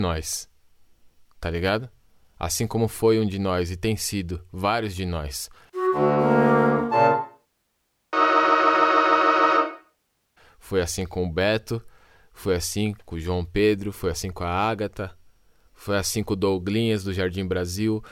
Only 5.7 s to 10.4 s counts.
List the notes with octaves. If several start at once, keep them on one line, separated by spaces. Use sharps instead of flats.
F#4
D2 D3 F#4
A#3
A#2 C#3 A#4 A5
D#4 E4 F#4 A#4 C#5 D#5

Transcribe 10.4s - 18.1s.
Foi assim com o Beto, foi assim com o João Pedro, foi assim com a Ágata, foi assim com o Douglinhas do Jardim Brasil,